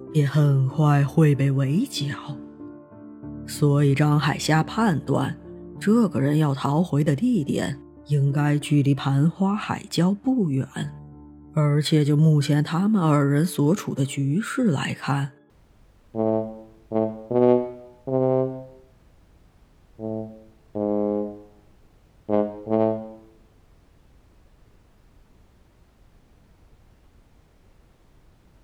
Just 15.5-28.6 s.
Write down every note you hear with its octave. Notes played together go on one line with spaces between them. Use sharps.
A2
A2
B2
C3
A2
G#2
G#2
A2